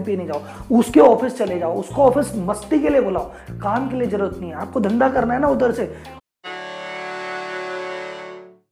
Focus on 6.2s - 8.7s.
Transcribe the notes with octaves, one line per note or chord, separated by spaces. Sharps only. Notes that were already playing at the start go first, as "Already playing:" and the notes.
A2 D3 F#3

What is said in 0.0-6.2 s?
पीने जाओ। उसके ऑफ़िस चले जाओ। उसको ऑफ़िस मस्ती के लिए बुलाओ। काम के लिए ज़रूरत नहीं है। आपको धंधा करना है ना उधर से।